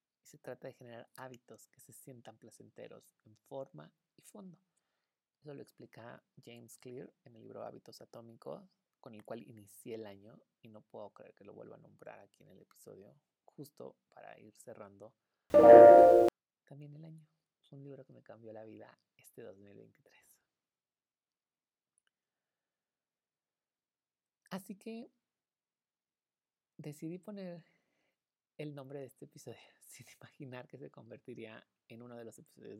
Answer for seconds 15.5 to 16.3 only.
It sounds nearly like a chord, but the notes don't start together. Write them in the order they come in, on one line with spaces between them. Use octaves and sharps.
D5 A#4 F5 C5 F4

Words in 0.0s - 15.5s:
y se trata de generar hábitos que se sientan placenteros en forma y fondo. Eso lo explica James Clear en el libro Hábitos Atómicos, con el cual inicié el año y no puedo creer que lo vuelva a nombrar aquí en el episodio, justo para ir cerrando